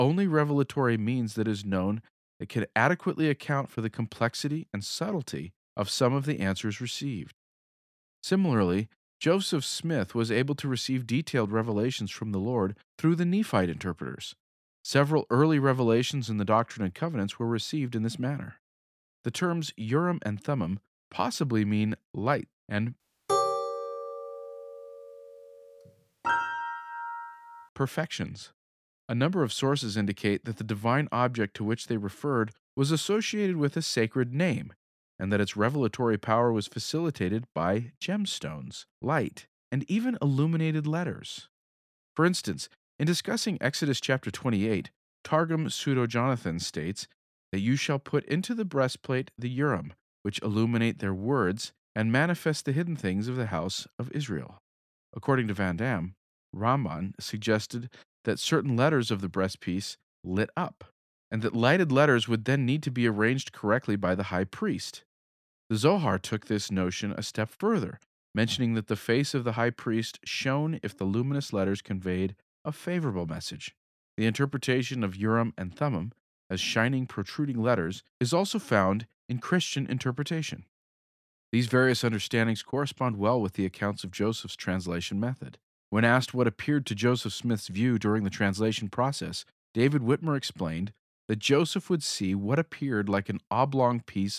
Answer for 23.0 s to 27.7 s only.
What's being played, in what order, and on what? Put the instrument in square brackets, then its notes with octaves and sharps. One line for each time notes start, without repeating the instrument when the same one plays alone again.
[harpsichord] G4 [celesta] A#4 C#5
[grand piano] A#5 E6 F6 G6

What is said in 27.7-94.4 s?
perfections. A number of sources indicate that the divine object to which they referred was associated with a sacred name, and that its revelatory power was facilitated by gemstones, light, and even illuminated letters. For instance, in discussing Exodus chapter 28, Targum Pseudo Jonathan states that you shall put into the breastplate the Urim, which illuminate their words and manifest the hidden things of the house of Israel. According to Van Dam, Ramban suggested that certain letters of the breastpiece lit up, and that lighted letters would then need to be arranged correctly by the high priest. The Zohar took this notion a step further, mentioning that the face of the high priest shone if the luminous letters conveyed a favorable message. The interpretation of Urim and Thummim as shining, protruding letters is also found in Christian interpretation. These various understandings correspond well with the accounts of Joseph's translation method. When asked what appeared to Joseph Smith's view during the translation process, David Whitmer explained that Joseph would see what appeared like an oblong piece